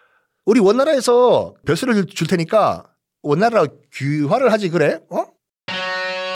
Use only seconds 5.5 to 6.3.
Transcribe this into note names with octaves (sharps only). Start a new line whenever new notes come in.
F#3